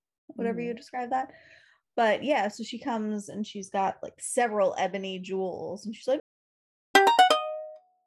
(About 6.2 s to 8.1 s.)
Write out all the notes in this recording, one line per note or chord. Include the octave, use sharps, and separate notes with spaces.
G4
A#5
F#5
D#5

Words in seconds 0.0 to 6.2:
whatever you describe that but yeah so she comes and she's got like several ebony jewels and she's like